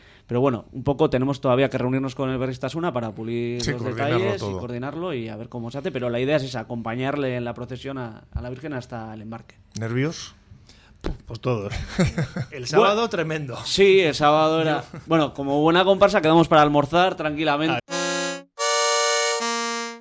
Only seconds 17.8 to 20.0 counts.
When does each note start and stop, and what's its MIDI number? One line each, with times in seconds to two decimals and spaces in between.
17.91 18.36 53
17.91 18.36 61
18.60 19.38 70
18.60 19.38 74
18.60 19.38 78
19.40 19.97 58